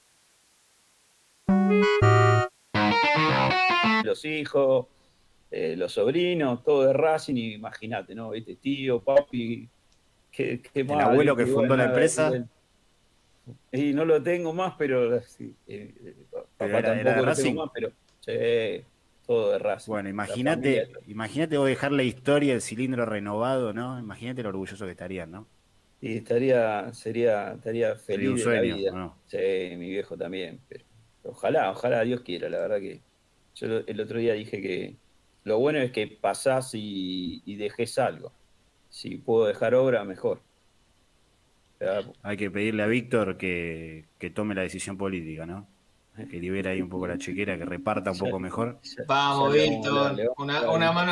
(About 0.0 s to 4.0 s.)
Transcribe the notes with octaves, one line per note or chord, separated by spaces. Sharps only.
G3 F#4
G#4
B5 C#6 F#6
A2 F#4 G4 D#5 F6
G#2
A#4
D4
D#3
C2
F#4
F4
A3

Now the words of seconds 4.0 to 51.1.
los hijos, eh, los sobrinos, todo de Racing, y imagínate, ¿no? Viste, tío, papi, qué, qué El abuelo que fundó la empresa. Y no lo tengo más, pero sí, eh, eh, papá Pero era- tampoco era lo tengo más, pero todo de Racing. Bueno, imagínate, imagínate vos dejar la historia del cilindro renovado, ¿no? Imagínate lo orgulloso que estarían, ¿no? Y estaría, sería, estaría un feliz de la vida. ¿o no? Sí, mi viejo también. Pero ojalá, ojalá Dios quiera, la verdad que yo el otro día dije que lo bueno es que pasás y, y dejes algo. Si puedo dejar obra, mejor. Pero, Hay que pedirle a Víctor que, que tome la decisión política, ¿no? Que libera ahí un poco la chequera, que reparta un poco mejor. Vamos, Víctor. Una, una mano